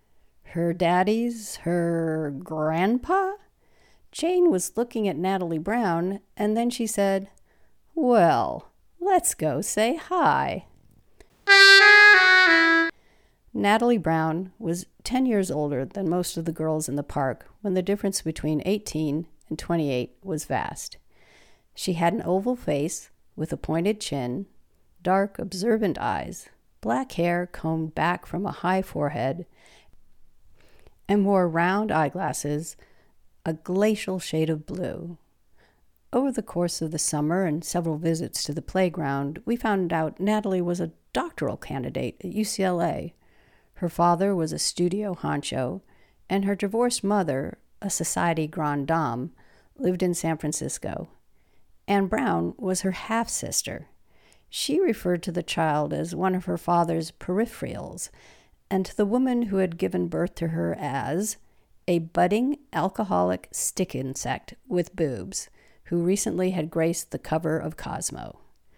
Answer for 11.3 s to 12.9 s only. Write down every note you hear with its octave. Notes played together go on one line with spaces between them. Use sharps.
G4
G#4
F#4
E4